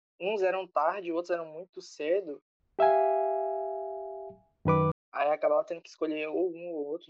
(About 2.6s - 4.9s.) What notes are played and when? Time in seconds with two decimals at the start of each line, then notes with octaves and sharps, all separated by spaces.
2.79 G4 E5 F5 G#5
4.65 F#2 D#3 B4 D6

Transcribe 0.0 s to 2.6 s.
uns eram tarde, outros eram muito cedo.